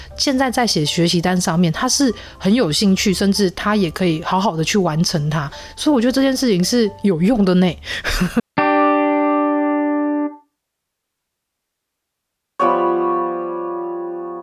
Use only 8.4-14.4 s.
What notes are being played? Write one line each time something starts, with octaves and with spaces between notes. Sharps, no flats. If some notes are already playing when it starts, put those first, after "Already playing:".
D4 G4
F3 G3 B3 C#5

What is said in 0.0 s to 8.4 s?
现在在写学习单。上面他是很有兴趣，甚至他也可以好好的去完成它，所以我觉得这件事情是有用的呢。